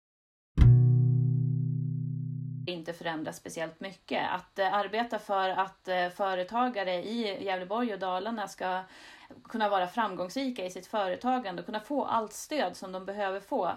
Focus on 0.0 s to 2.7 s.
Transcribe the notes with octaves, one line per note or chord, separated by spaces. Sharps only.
B2 D#3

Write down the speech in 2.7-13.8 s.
inte förändrats speciellt mycket. Att eh, arbeta för att eh, företagare i Gävleborg och Dalarna ska kunna vara framgångsrika i sitt företagande och kunna få allt stöd som de behöver få.